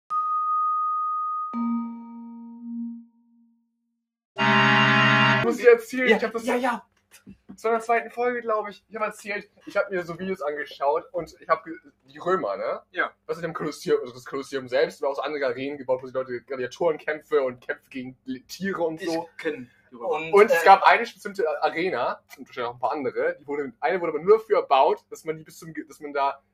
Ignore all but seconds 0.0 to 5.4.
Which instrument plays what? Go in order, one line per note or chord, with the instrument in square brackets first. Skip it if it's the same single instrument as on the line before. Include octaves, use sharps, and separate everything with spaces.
[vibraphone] D#6
A#3
[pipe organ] C3 G#3 A3 C#4 A#5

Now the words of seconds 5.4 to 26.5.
muss ich erzählen. Ja, ich hab das ja, ja. Zu einer zweiten Folge, glaube ich. Ich habe erzählt, ich habe mir so Videos angeschaut und ich habe die Römer, ne? Ja. Was ist dem Kolosseum, also das Kolosseum selbst, war aus anderen Arenen gebaut, wo die Leute Gladiatorenkämpfe und Kämpfe gegen Tiere und so. Ich kenne die Römer. Und, Und äh, es gab eine bestimmte Arena, und wahrscheinlich auch ein paar andere, die wurde, eine wurde aber nur dafür erbaut, dass man die bis zum, dass man da